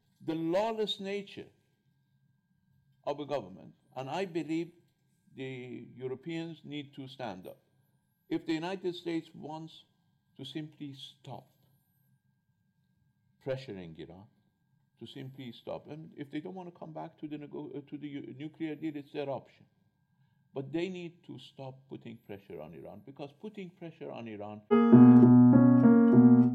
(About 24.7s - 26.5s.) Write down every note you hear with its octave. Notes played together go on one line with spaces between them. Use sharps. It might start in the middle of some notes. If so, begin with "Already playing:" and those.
Already playing: A#3 G#4
B2
B2
C#4
A#3
B2